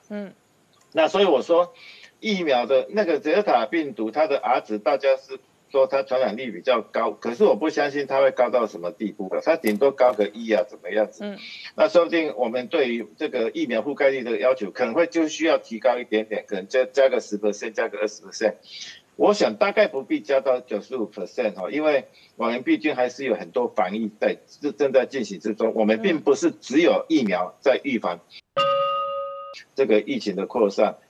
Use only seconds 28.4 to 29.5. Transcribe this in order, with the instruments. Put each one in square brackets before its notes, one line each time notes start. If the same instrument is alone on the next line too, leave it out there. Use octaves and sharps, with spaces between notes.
[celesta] C#5 D#6 F7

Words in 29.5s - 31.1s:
这个疫情的扩散。